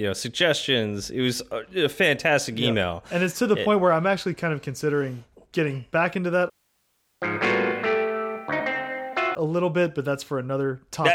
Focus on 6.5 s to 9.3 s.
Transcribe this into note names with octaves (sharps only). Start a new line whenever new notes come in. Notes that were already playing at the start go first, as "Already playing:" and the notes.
G#2 F3
A2 G3 A#3 B3 F4 F#4
A3 G4
D2 D#4
C4
F4 F#4 E5 F#5